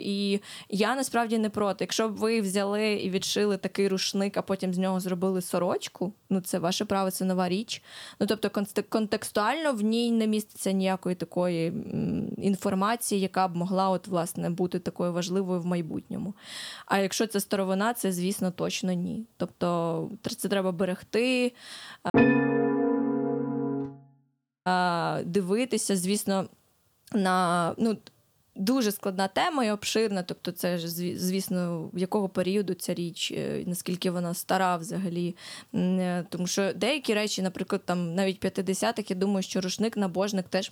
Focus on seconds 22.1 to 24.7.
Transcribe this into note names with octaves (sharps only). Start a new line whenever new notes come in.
C#3 A#3 B3 A6 D#7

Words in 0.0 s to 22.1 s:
І я насправді не проти. Якщо б ви взяли і відшили такий рушник, а потім з нього зробили сорочку, ну це ваше право, це нова річ. Ну тобто, контекстуально в ній не міститься ніякої такої інформації, яка б могла от, власне, бути такою важливою в майбутньому. А якщо це старовина, це, звісно, точно ні. Тобто це треба берегти,